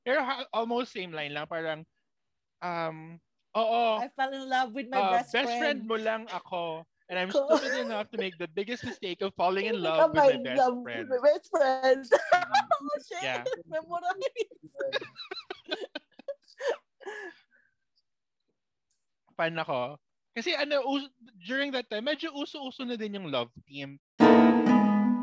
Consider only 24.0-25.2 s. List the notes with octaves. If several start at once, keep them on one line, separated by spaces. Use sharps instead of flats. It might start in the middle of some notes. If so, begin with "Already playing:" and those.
A#3 B3 D#4 E4 A4 A#4
G#3 B3